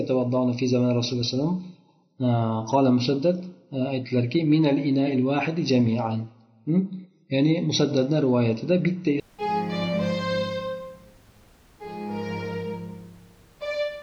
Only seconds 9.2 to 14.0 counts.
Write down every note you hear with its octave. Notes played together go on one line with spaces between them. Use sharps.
G#1 G#2 F3 G#4
D5
C5
G#2 F3 G#3 G#4
A#4
D5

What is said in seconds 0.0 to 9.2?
يتوضعون في زمان رسول الله صلى الله عليه وسلم قال مسدد aytdilarki minal ina'il vahidi jamian Ya'ni musaddadni rivoyatida bitta